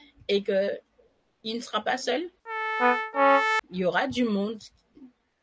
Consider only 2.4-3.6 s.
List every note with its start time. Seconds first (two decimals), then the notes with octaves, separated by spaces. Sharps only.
2.48 A4
2.81 B3
3.16 C#4 A4